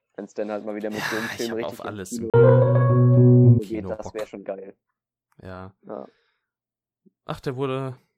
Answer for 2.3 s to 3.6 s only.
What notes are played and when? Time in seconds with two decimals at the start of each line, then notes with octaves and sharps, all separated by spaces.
2.34 B2 A#4
2.43 C5
2.48 B4
2.62 B2 C#5
2.75 C#5
2.89 B2
3.17 B2
3.44 A#2